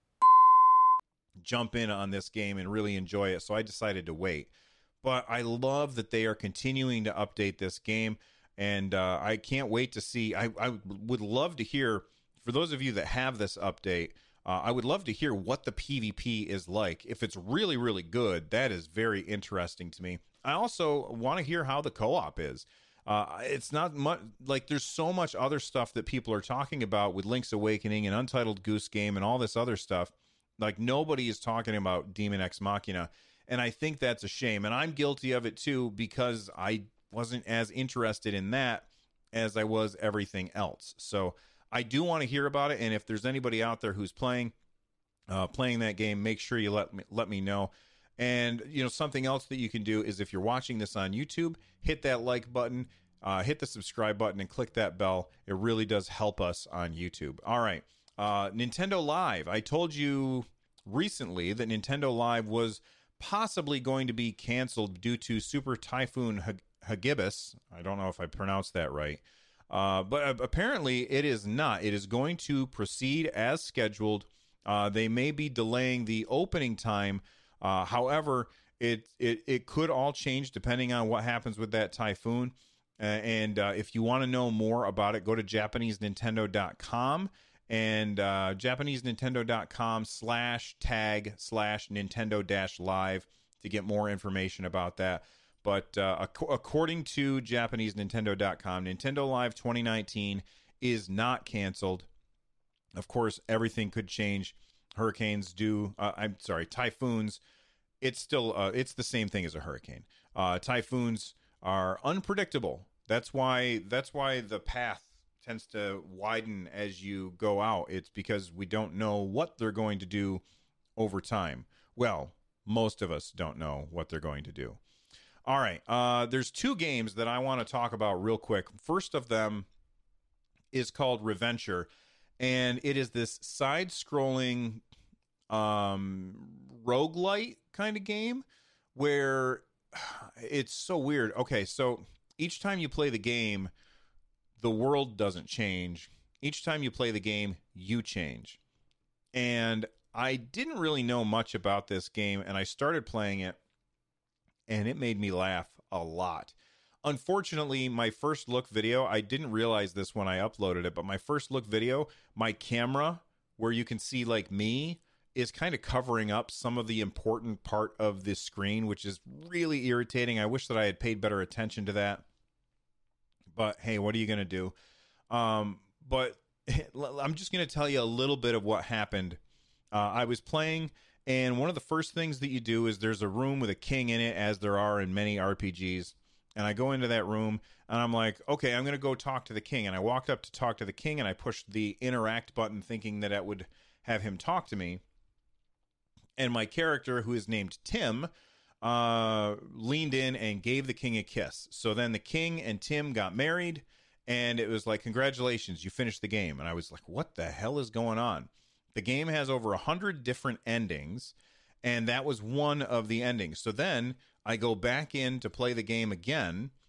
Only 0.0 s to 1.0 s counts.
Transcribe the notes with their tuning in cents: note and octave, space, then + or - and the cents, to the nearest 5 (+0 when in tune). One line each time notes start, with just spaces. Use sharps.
C6 -40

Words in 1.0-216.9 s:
jump in on this game and really enjoy it. So I decided to wait. But I love that they are continuing to update this game. And uh, I can't wait to see. I, I would love to hear, for those of you that have this update, uh, I would love to hear what the PvP is like. If it's really, really good, that is very interesting to me. I also want to hear how the co op is. Uh, it's not much like there's so much other stuff that people are talking about with Link's Awakening and Untitled Goose Game and all this other stuff. Like nobody is talking about Daemon X Machina, and I think that's a shame. And I'm guilty of it too because I wasn't as interested in that as I was everything else. So I do want to hear about it, and if there's anybody out there who's playing uh, playing that game, make sure you let me let me know. And you know something else that you can do is if you're watching this on YouTube, hit that like button, uh, hit the subscribe button, and click that bell. It really does help us on YouTube. All right, uh, Nintendo Live. I told you recently that Nintendo Live was possibly going to be canceled due to Super Typhoon Hagibis. I don't know if I pronounced that right. Uh, but apparently, it is not. It is going to proceed as scheduled. Uh, they may be delaying the opening time. Uh, however, it, it it could all change depending on what happens with that typhoon. Uh, and uh, if you want to know more about it, go to JapaneseNintendo.com and uh, JapaneseNintendo.com slash tag slash Nintendo dash live to get more information about that. But uh, ac- according to JapaneseNintendo.com, Nintendo Live 2019 is not canceled. Of course, everything could change. Hurricanes do. Uh, I'm sorry, typhoons. It's still uh, it's the same thing as a hurricane. Uh, typhoons are unpredictable. That's why that's why the path tends to widen as you go out. It's because we don't know what they're going to do over time. Well, most of us don't know what they're going to do. All right. Uh, there's two games that I want to talk about real quick. First of them is called Reventure, and it is this side scrolling um, roguelite kind of game where it's so weird. Okay, so each time you play the game, the world doesn't change. Each time you play the game, you change. And I didn't really know much about this game, and I started playing it, and it made me laugh a lot. Unfortunately, my first look video, I didn't realize this when I uploaded it, but my first look video, my camera, where you can see like me, is kind of covering up some of the important part of this screen, which is really irritating. I wish that I had paid better attention to that. But hey, what are you going to do? Um, but I'm just going to tell you a little bit of what happened. Uh, I was playing, and one of the first things that you do is there's a room with a king in it, as there are in many RPGs. And I go into that room and I'm like, okay, I'm going to go talk to the king. And I walked up to talk to the king and I pushed the interact button thinking that it would have him talk to me and my character, who is named Tim, uh, leaned in and gave the king a kiss. So then the king and Tim got married, and it was like, Congratulations, you finished the game. And I was like, What the hell is going on? The game has over a hundred different endings, and that was one of the endings. So then I go back in to play the game again,